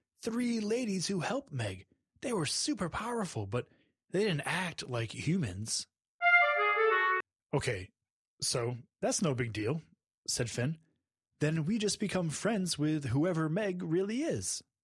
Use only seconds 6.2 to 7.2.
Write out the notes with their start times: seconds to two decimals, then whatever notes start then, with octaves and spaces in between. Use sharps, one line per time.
6.22 F5
6.42 D5
6.57 G#4
6.77 A4
6.91 F#4